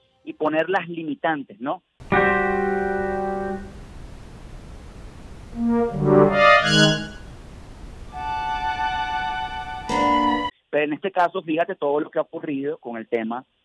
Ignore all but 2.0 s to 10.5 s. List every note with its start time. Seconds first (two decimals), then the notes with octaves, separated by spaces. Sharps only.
2.12 G3 F#4 G4 C5
5.54 A#3
5.90 D3 F#3 G3
6.28 D5 D#5 F5
6.62 D#3 G#3 F6 F#6 G#6
8.13 F#5 A5 D6
9.89 A#3 B3 D4 B5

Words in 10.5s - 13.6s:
Pero en este caso, fíjate todo lo que ha ocurrido con el tema